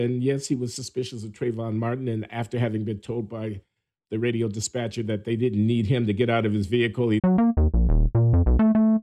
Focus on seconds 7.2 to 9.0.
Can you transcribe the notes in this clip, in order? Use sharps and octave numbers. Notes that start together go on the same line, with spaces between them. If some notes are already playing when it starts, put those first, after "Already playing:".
F#3
A#3
D#2
A#1
D#1
A#2
F2
B1
A3
A3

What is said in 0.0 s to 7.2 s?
And yes, he was suspicious of Trayvon Martin. And after having been told by the radio dispatcher that they didn't need him to get out of his vehicle, he